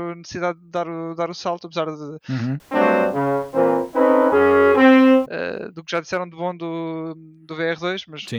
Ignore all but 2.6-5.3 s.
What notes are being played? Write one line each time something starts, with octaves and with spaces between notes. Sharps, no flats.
G2 F#3 A3 C4 D4
C#3
A#2 E3 A#3 C4
C4 C#4 D#4 E4 A4 B4
F#2 C#4 G#4
C4